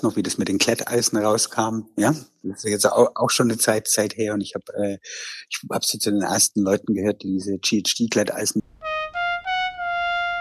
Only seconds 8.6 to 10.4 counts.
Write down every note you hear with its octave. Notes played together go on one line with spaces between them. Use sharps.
D#5
F5
F#5
F5